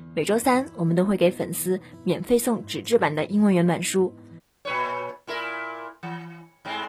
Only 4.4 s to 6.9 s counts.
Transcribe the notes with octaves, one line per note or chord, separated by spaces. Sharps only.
A#2 B4 C#5
A#2 E4 A#4
E3
G#2 G#3 C4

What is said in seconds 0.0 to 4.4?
每周三我们都会给粉丝免费送纸质版的英文原版书。